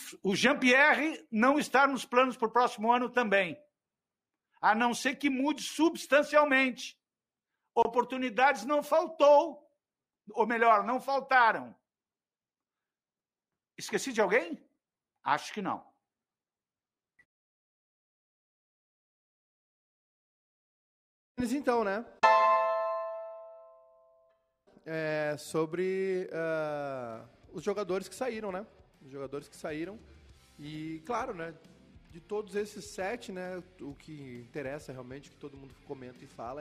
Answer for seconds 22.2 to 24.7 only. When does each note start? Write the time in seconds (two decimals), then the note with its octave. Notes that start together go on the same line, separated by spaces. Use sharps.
22.23 C5 E5 A5 C6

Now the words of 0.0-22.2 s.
o Jean-Pierre não está nos planos para o próximo ano também. A não ser que mude substancialmente. Oportunidades não faltou. Ou melhor, não faltaram. Esqueci de alguém? Acho que não. Então, né?